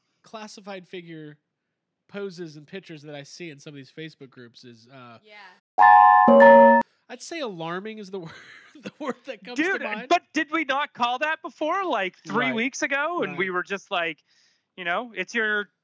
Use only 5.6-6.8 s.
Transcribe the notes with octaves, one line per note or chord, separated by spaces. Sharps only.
F#5 G#5 A#5 C6 A6
A#3 C#5
A#5 A6